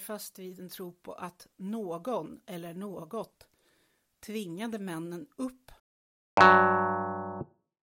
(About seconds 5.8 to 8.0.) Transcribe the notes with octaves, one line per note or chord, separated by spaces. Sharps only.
G2 F#3